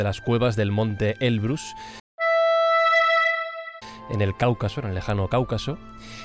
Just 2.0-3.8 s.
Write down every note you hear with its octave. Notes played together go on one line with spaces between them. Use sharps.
E5